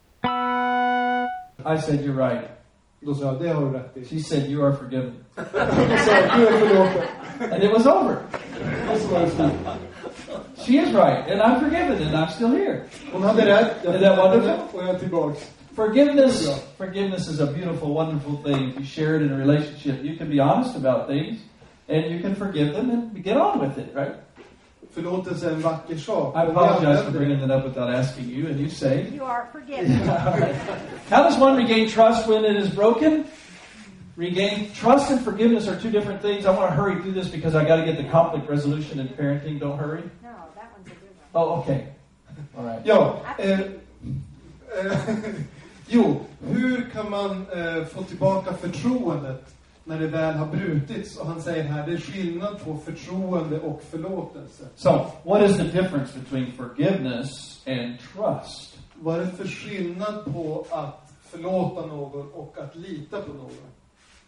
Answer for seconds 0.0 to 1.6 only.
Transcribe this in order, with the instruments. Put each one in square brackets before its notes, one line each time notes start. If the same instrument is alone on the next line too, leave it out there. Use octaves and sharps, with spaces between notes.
[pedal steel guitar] B3 B5 E6 [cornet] F#5